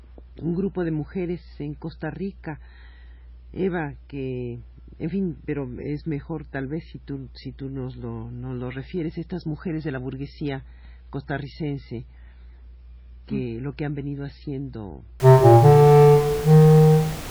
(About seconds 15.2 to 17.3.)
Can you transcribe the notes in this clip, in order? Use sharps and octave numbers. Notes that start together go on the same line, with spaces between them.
C3
A#2
D3
D#3